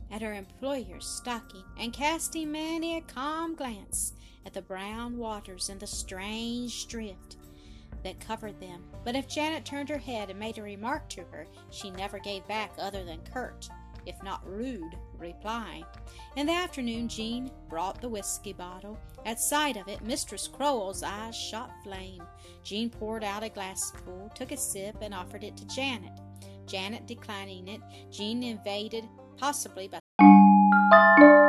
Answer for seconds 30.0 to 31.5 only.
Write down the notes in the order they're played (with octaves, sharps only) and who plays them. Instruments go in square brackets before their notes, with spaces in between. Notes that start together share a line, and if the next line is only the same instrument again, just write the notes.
[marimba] G3 D4 [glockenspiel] G#5
[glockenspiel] F6
[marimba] E5 [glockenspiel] C6 D#6 A6
[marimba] D4 D5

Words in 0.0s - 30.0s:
at her employer's stocking, and casting many a calm glance at the brown waters and the strange drift that covered them. But if Janet turned her head and made a remark to her, she never gave back other than curt if not rude, reply. In the afternoon, Jean brought the whiskey bottle. At sight of it, Mistress Croale's eyes shot flame. Jean poured out a glassful, took a sip, and offered it to Janet. Janet declining it, Jean invaded possibly by